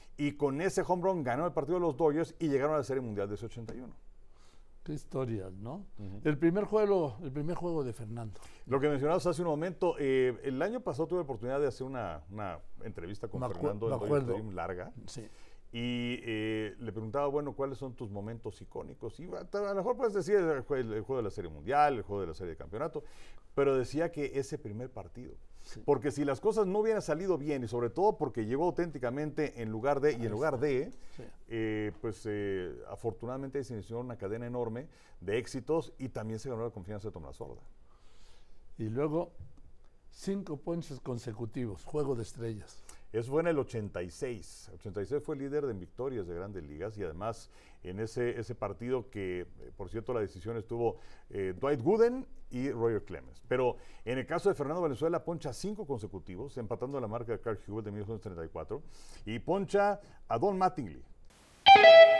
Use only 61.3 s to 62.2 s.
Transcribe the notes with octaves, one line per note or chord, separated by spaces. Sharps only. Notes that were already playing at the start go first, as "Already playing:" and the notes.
G5
G#4
E5